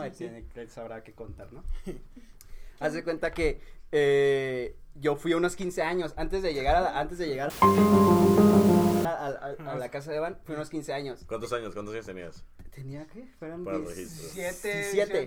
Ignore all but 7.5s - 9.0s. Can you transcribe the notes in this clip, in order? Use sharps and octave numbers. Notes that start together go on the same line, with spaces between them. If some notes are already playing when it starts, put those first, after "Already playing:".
G2 C6
G#3
G2
F3
G2
G#3
G2
F3